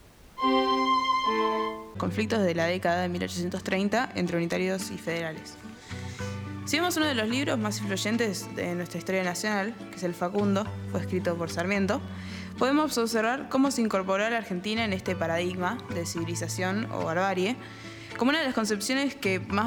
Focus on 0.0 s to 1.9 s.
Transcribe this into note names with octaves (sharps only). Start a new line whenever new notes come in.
C4 G4 C6
A3 E4 A4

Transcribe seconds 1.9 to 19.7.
conflictos de la década de 1830 entre unitarios y federales. Si vemos uno de los libros más influyentes de nuestra historia nacional, que es El Facundo, fue escrito por Sarmiento, podemos observar cómo se incorporó a la Argentina en este paradigma de civilización o barbarie, como una de las concepciones que más